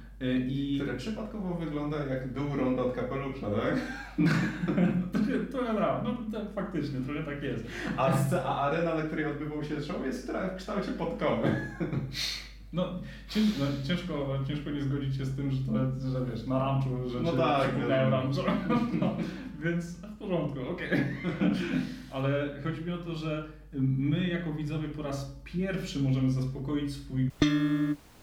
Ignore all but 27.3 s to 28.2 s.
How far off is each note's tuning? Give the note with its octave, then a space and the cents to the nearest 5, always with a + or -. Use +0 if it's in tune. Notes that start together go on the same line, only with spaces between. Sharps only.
D#3 -35 D4 +0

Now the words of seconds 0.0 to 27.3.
E, I Które przypadkowo wygląda jak dół ronda od kapelusza, tak? to, ja no to faktycznie, trochę tak jest. A, a arena, na której odbywał się show jest w kształcie podkowy. No, ciężko, no ciężko, ciężko nie zgodzić się z tym, że to, że wiesz, na ranczu rzeczy No tak, przypominają wiadomo. rancho. No, więc w porządku, okej. Ale chodzi mi o to, że my jako widzowie po raz pierwszy możemy zaspokoić swój